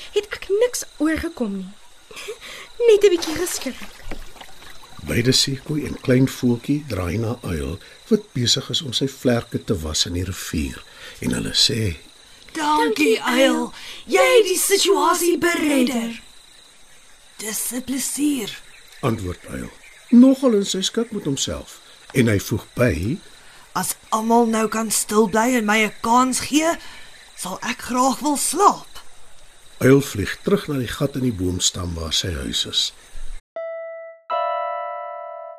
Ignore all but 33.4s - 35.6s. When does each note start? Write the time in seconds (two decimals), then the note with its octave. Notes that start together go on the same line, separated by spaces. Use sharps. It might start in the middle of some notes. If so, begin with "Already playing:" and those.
33.56 E5
34.30 D5 E5 F5 B5 E6